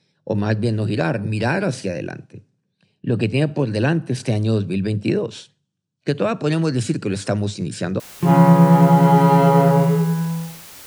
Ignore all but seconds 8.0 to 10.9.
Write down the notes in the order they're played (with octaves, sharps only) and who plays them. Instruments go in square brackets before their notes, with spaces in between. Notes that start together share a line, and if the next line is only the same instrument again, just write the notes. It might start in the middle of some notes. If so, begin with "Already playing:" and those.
[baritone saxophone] C#3 [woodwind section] E3 [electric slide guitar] F3 [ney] G#4